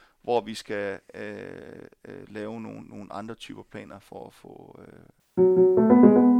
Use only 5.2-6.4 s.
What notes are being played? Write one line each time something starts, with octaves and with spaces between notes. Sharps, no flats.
F#3
F#3
A3
B3
G#3
B3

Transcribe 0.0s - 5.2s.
hvor vi skal øh, øh, lave nogle, nogle andre typer planer for at få, øh,